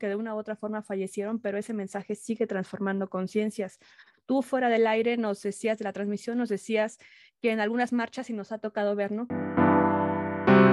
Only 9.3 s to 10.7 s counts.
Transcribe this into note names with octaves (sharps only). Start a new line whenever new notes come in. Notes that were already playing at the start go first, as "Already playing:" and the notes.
Already playing: G2 E3 B3 D4
G2 E3 B3 D4
C3 G3 C4 F#4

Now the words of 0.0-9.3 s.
Que de una u otra forma fallecieron, pero ese mensaje sigue transformando conciencias. Tú fuera del aire nos decías de la transmisión, nos decías que en algunas marchas, y nos ha tocado ver, ¿no?